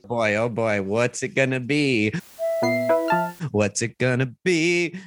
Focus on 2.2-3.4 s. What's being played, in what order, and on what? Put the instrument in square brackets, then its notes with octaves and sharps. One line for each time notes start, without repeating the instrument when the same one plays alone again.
[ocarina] E5
[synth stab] A#2 B3 C7
E4 B4
F3 A5 F6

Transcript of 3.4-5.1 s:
What's it gonna be?